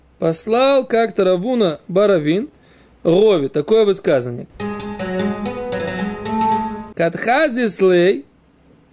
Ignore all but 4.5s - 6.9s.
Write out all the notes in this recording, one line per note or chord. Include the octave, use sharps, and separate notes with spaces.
G#3
G#3
F#3
G#3
B3
F#3
E3
F#3
G#3
A3
A3
G#3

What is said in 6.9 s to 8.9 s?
Катхазис лей,